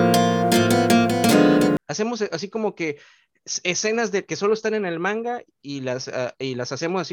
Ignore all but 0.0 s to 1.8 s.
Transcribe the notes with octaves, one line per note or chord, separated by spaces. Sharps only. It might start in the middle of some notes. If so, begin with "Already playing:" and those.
Already playing: A2 F3 A#3
F4
A2 F3 A#3 F4
B3
A#3
B3
A#3
D#2 D3 F3 G#3 B3
B3